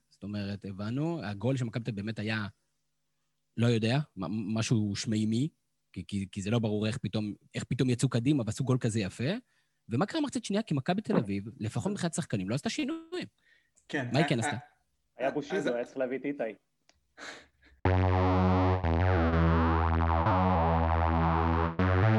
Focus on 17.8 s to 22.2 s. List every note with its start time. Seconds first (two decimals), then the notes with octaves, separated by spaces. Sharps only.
17.85 F#2
18.84 E2
19.00 F#2
19.16 E2
19.32 E2
20.26 A2
20.31 F#2
20.55 E2
21.79 F#2
22.02 A2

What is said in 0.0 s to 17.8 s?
זאת אומרת, הבנו, הגול של מכבי באמת היה לא יודע, משהו שמימי, כי, כי, כי זה לא ברור איך פתאום, איך פתאום יצאו קדימה ועשו גול כזה יפה. ומה קרה מחצית שנייה? כי מכבי תל אביב, לפחות מבחינת שחקנים, לא עשתה שינויים. כן. מה היא כן עשתה? היה בושידו, היה צריך להביא את איתי.